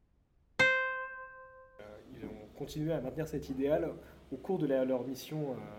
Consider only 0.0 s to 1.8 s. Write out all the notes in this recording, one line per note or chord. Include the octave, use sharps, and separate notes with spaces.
C5